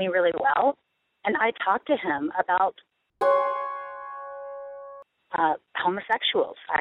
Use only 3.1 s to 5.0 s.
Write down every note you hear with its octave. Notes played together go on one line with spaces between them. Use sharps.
C#5 F#5 G#5 C6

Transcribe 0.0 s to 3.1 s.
me really well. And I talk to him about